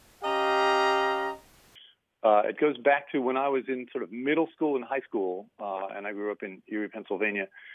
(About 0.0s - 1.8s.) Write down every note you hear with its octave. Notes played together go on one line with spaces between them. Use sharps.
C#4 G4 D#5 F5 A#5